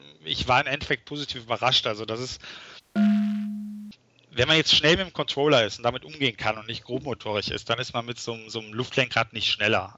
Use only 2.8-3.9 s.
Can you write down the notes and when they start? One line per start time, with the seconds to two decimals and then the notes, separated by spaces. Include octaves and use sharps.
2.96 G#3